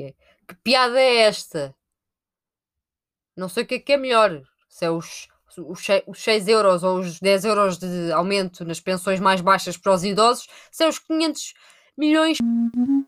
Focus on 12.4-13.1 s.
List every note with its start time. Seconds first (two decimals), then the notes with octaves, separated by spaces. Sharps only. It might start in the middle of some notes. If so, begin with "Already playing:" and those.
Already playing: A#3
12.75 B3
12.87 C#4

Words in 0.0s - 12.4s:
é... Que piada é esta? Não sei o que é que é melhor. Se é os, os, os 6 euros ou os 10 euros de aumento nas pensões mais baixas para os idosos, se é os 500 milhões